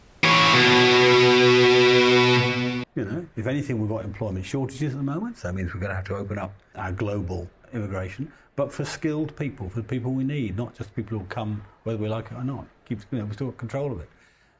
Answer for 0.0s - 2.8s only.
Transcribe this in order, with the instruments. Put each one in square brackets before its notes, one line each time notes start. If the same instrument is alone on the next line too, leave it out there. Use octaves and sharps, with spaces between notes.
[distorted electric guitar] E3 C#5
B2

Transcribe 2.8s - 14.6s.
You know, if anything, we've got employment shortages at the moment, so that means we're going to have to open up our global immigration. But for skilled people, for the people we need, not just people who come whether we like it or not. You know, we still got control of it.